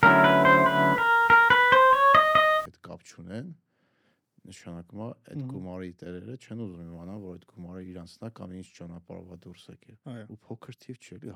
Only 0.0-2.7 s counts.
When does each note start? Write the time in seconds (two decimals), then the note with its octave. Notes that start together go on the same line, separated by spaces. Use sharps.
0.03 D3 F#3 A3 C#4 E4 A#4
0.24 B4
0.45 C5
0.66 B4
0.98 A#4
1.30 A#4
1.50 B4
1.72 C5
1.93 C#5
2.15 D#5
2.35 D#5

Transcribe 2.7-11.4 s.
հետ կապ չունեն նշանակում է այդ գումարի տերերը չեն ուզում իմանալ որ այդ գումարը իրանցն է կամ ինչ ճանապարհով է դուրս եկել ու փոքր թիվ էլի